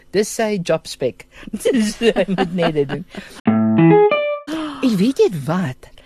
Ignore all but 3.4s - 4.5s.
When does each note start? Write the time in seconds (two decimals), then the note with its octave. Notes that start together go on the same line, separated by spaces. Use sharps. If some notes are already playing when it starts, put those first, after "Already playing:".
3.47 A2
3.78 E3
3.90 G#4
4.11 D5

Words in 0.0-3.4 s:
Dis sy job spec. Hy moet net dit doen.